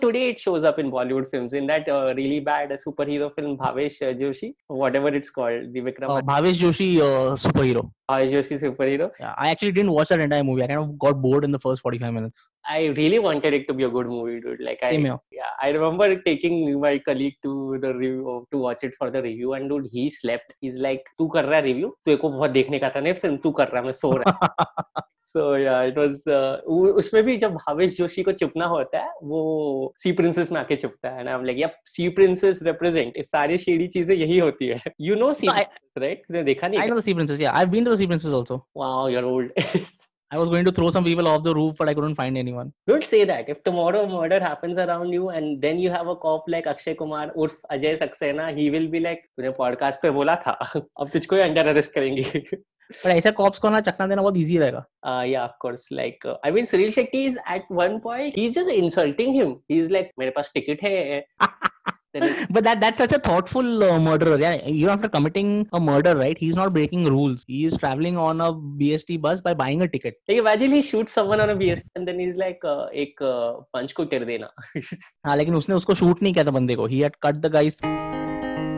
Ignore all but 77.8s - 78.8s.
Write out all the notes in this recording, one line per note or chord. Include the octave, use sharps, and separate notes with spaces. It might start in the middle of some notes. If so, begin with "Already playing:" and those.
D#3 D#4 G#4
D#3
C4
C4
C4
D#3